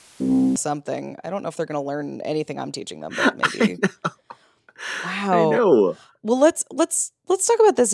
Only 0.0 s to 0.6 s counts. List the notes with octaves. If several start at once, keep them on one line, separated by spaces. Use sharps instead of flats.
C2